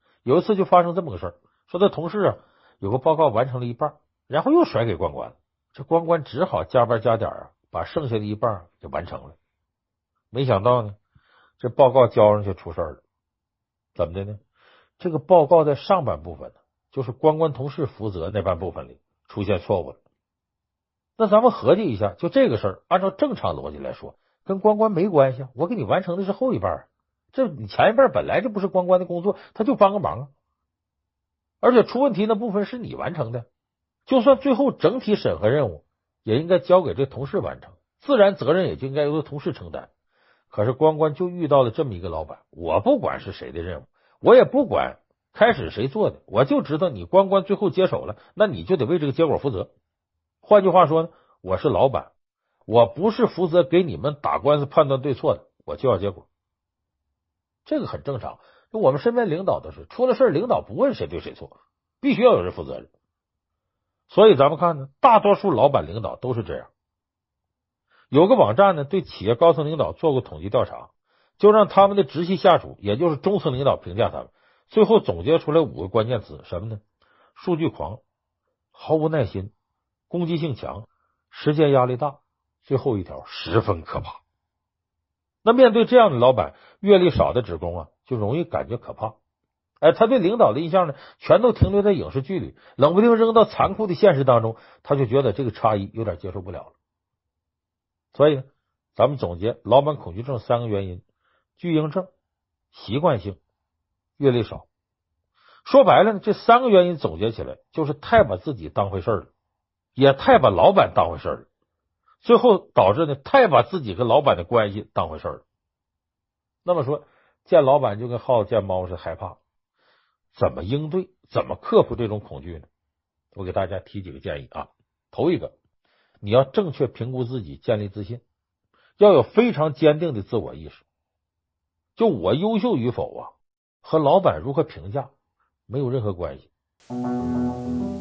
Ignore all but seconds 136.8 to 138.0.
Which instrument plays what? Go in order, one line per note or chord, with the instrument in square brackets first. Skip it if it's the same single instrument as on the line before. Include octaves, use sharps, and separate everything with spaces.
[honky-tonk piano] B2
B2
E2
B2
B2
E2
G3